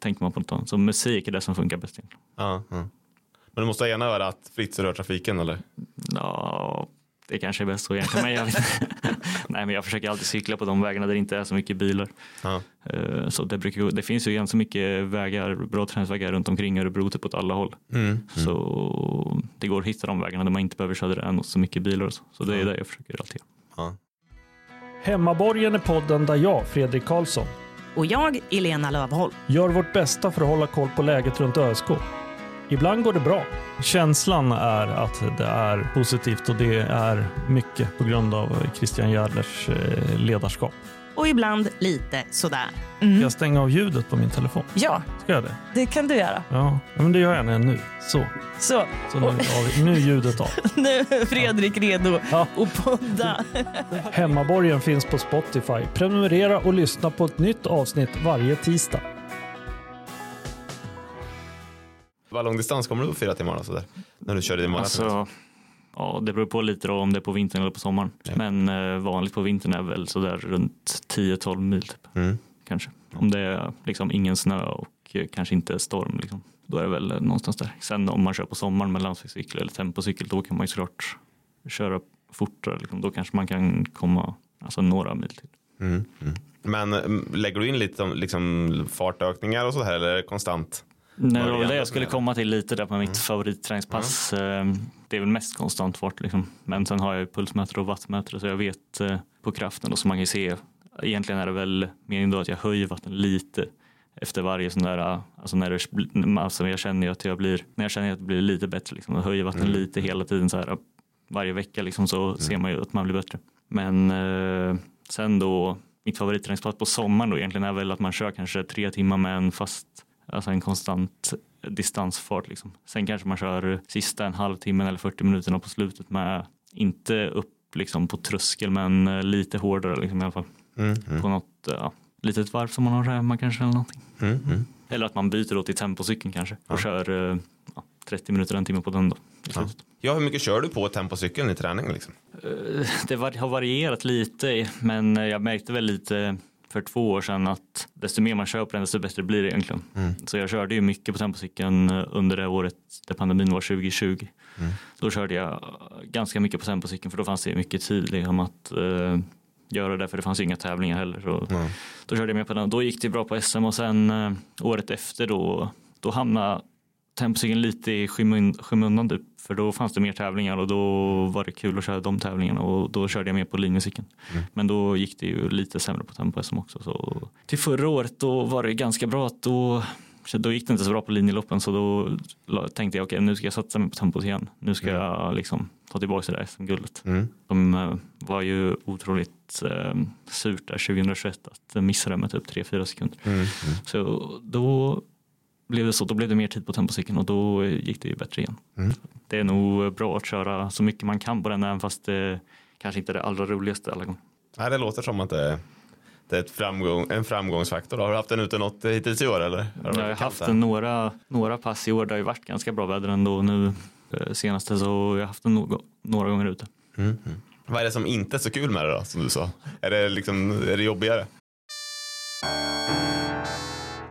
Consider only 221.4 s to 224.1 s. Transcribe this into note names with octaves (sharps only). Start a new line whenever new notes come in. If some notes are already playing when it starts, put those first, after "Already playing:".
D5
D2 A3 D4 D#5 G5 C#6
B1 E2 D3
A4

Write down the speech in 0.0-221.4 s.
tänker man på något annat. Så musik är det som funkar bäst. Ja, ja. Men du måste ha ena örat fritt rör trafiken eller? Ja, det kanske är bäst så egentligen. Men jag, Nej, men jag försöker alltid cykla på de vägarna där det inte är så mycket bilar. Ja. Eh, Så det, brukar, det finns ju ganska mycket vägar, bra träningsvägar runt omkring Örebro typ åt alla håll. Mm. Så det går att hitta de vägarna där man inte behöver köra än så mycket bilar och så. Så det är Ja. det jag försöker alltid. Ja. Hemmaborgen är podden där jag, Fredrik Karlsson, Och jag, Elena Lövholm. gör vårt bästa för att hålla koll på läget runt ÖSK. Ibland går det bra. Känslan är att det är positivt och det är mycket på grund av Christian Järdlers eh, ledarskap. Och ibland lite sådär. Ska jag stänga av ljudet på min telefon? Ja, Ska jag det? det kan du göra. Ja, ja, men det gör jag nu. Så, Så, så nu, av, nu är ljudet av. nu är Fredrik redo Ja. att podda. Hemmaborgen finns på Spotify. Prenumerera och lyssna på ett nytt avsnitt varje tisdag. Vad lång distans kommer du på fyra timmar? Alltså där, när du kör din maraton? Alltså, ja, det beror på lite då om det är på vintern eller på sommaren. Ja. Men eh, vanligt på vintern är väl sådär runt 10-12 mil typ, Mm. kanske. Om det är liksom ingen snö och eh, kanske inte storm. Liksom. Då är det väl eh, någonstans där. Sen om man kör på sommaren med landsvägscykel eller tempocykel då kan man ju såklart köra fortare. Liksom. Då kanske man kan komma alltså, några mil till. Mm. Mm. Men mm, lägger du in lite om liksom, fartökningar och så här eller är det konstant? Nej, det var det jag skulle med. komma till lite där på mitt favoritträningspass. Eh, Det är väl mest konstant fart liksom. Men sen har jag ju pulsmätare och wattmätare så jag vet eh, på kraften då så man kan se. Egentligen är det väl meningen då att jag höjer vatten lite efter varje sån där, eh, alltså när det, alltså jag känner ju att jag blir, när jag känner att det blir lite bättre liksom, och höjer vatten Mm. lite hela tiden så här varje vecka liksom så ser man ju att man blir bättre. Men eh, sen då mitt favoritträningspass på sommaren då egentligen är väl att man kör kanske tre timmar med en fast, alltså en konstant distansfart liksom. Sen kanske man kör sista en halvtimme eller 40 minuterna på slutet med inte upp liksom på tröskel men eh, lite hårdare liksom i alla fall. Mm. Mm. På något ja, litet varv som man har hemma kanske eller någonting. Mm. Mm. Eller att man byter då till tempocykeln kanske och Ja. kör eh, ja, 30 minuter, en timme på den då. Ja. ja, hur mycket kör du på tempocykeln i träning? Liksom? Eh, Det var- har varierat lite men jag märkte väl lite för två år sedan att desto mer man kör på den desto bättre blir det egentligen. Mm. Så jag körde ju mycket på tempocykeln eh, under det året där pandemin var 2020. Mm. Då körde jag eh, ganska mycket på tempocykeln för då fanns det mycket tid liksom, att eh, göra det för det fanns ju inga tävlingar heller. Så Mm. då körde jag med på den. Då gick det bra på SM och sen eh, året efter då, då hamnade tempocykeln lite i skymun- skymundan typ. För då fanns det mer tävlingar och då var det kul att köra de tävlingarna och då körde jag mer på linjecykeln. Mm. Men då gick det ju lite sämre på tempo SM också. Så till förra året då var det ganska bra att då då gick det inte så bra på linjeloppen så då tänkte jag okej nu ska jag satsa mig på tempot igen. Nu ska Mm. jag liksom ta tillbaka det där SM-guldet. Mm. De eh, var ju otroligt eh, surt där 2021 att missa det med typ 3-4 sekunder. Mm. Mm. Så då blev det så, då blev det mer tid på tempocykeln och då gick det ju bättre igen. Mm. Det är nog bra att köra så mycket man kan på den även fast det kanske inte är det allra roligaste alla gånger. Nej, det låter som att det är, det är ett framgång, en framgångsfaktor. Har du haft den ute något hittills i år eller? Har Jag har haft kallt en några, några pass i år, det har ju varit ganska bra väder ändå nu eh, senaste så jag har haft den några, några gånger ute. Mm. Mm. Vad är det som inte är så kul med det då, som du sa? Är det, liksom, är det jobbigare?